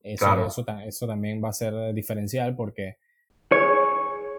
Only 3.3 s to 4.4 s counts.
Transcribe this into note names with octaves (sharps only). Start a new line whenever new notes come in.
G#4 C#5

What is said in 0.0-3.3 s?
Eso, eso, eso también va a ser diferencial porque